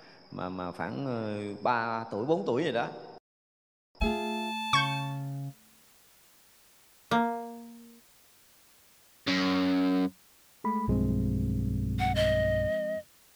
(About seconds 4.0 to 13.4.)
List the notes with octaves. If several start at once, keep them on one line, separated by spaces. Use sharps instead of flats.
A3 F4 G#4 E5 A5
C#3 C#6 G6
A#3
F#2
G#3 A3 B5
B1 G2 F3 G#3 C4
F#5
D#5